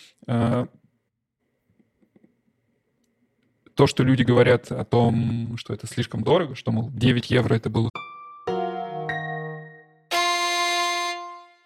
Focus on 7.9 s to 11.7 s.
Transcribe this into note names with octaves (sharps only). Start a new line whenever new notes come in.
D6
F#3 F4 A#4 F5 F#5
D#3
A#6
F4 C6